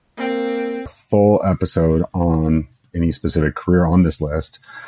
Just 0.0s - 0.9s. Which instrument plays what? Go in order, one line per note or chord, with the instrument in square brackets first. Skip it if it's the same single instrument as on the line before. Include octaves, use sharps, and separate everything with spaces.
[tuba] A#3 [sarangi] C4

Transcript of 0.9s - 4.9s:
full episode on any specific career on this list.